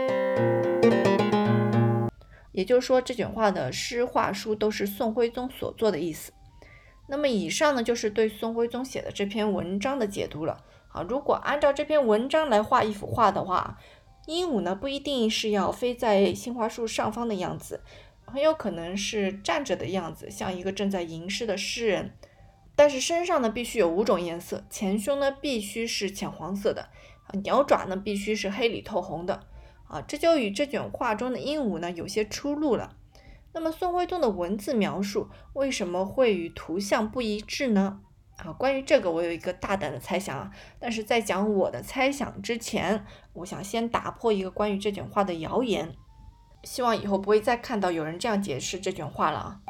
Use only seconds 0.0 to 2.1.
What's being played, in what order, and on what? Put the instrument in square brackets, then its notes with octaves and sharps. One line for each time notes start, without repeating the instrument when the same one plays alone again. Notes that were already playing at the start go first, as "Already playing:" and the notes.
Already playing: [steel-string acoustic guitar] C4
G3
A#2
A#2
A#3
G3 C4
G3
G3 G#3
G#3
A#2
A#2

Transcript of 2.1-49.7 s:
也就是说这卷画的诗画书都是宋徽宗所做的意思。那么以上呢就是对宋徽宗写的这篇文章的解读了啊。如果按照这篇文章来画一幅画的话，鹦鹉呢不一定是要飞在杏花树上方的样子，很有可能是站着的样子，像一个正在吟诗的诗人。但是身上呢必须有五种颜色，前胸呢必须是浅黄色的，啊，鸟爪呢必须是黑里透红的，啊，这就与这卷画中的鹦鹉呢有些出入了。那么宋徽宗的文字描述为什么会与图像不一致呢？啊，关于这个我有一个大胆的猜想啊，但是在讲我的猜想之前，我想先打破一个关于这卷画的谣言，希望以后不会再看到有人这样解释这卷画了啊。